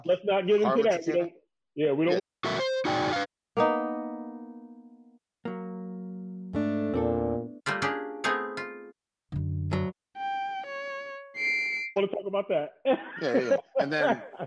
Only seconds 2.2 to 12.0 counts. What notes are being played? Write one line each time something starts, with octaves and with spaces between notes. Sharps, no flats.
F#4 A4 A#4 E5
C5
D#4 F#4 G#4 D5 G5
B4 F5
A#3 B3 D#4
F#3 A#3
G#2 A3 D4
E2 A#2 C4 D4 A4
G3 A3 A#3 F4
A#3 C#4 D4 G4 G#4
A3 B3 C4 D#4 G#4 C#5
F4
F#2 D3
D2 F#3
G5
C#5
C7 D7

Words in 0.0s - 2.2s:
let's not get into Karma that we came- don't, yeah we don't Yeah.